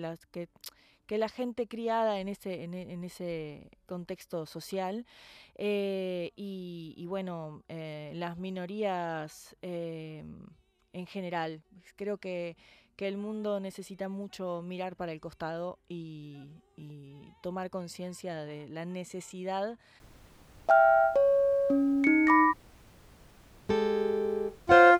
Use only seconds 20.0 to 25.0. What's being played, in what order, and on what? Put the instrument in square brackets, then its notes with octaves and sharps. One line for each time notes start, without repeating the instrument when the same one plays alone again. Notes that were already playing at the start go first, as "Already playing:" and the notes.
[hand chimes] E5 G5 F6
C#5
C#4
D#4 C#7
B5 D6 A#6
[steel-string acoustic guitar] G#3 G4 A4
[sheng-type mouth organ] F4 [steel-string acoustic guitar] C5 C#5 F#5